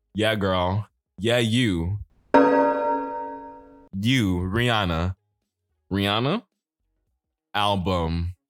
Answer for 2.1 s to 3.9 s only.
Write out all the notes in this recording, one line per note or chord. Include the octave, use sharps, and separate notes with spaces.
C#4 A4 B4 D5 F5 A#5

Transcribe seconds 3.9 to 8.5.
you, Rihanna, Rihanna album.